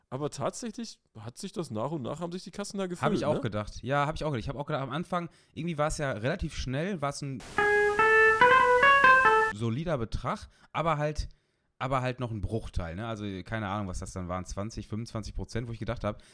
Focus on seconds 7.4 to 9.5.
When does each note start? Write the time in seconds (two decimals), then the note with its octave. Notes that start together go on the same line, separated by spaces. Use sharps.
7.58 G#4
7.99 A4
8.41 B4
8.51 C5
8.60 B4
8.83 C#5
9.04 C5
9.25 A4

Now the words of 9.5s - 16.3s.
solider Betrag, aber halt aber halt noch ein Bruchteil, ne? Also keine Ahnung, was das dann waren, 20, 25 Prozent, wo ich gedacht habe,